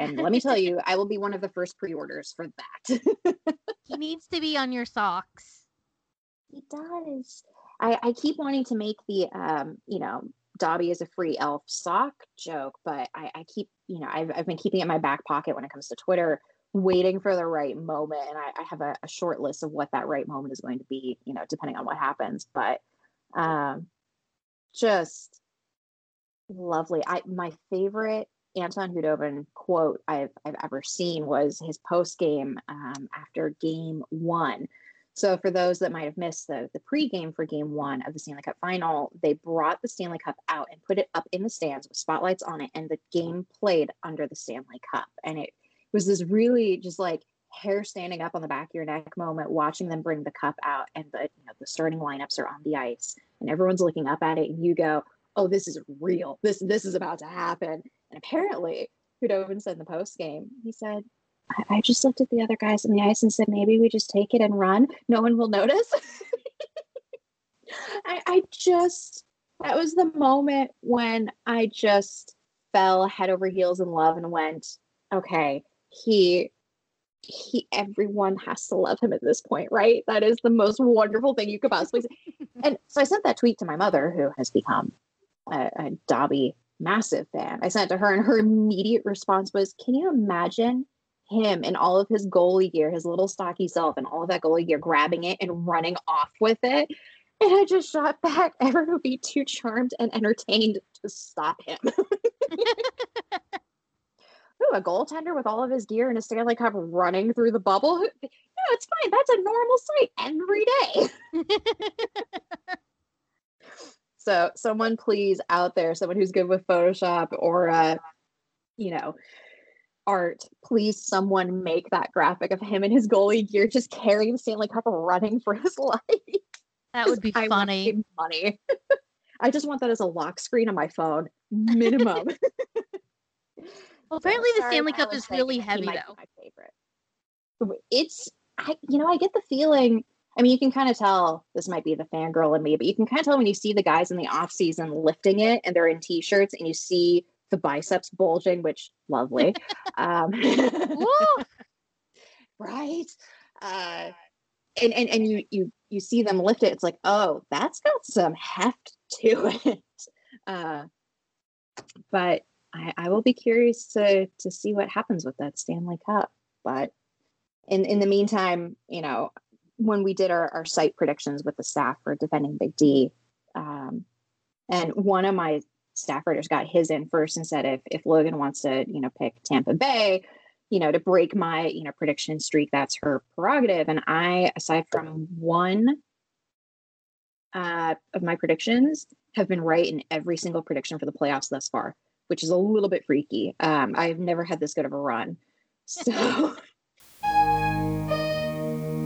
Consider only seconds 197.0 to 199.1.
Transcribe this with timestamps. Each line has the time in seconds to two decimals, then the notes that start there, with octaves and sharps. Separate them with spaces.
197.23 G#1 G#2 D#3 G#5
197.51 G#5
198.08 D#5
198.35 D#2 D#3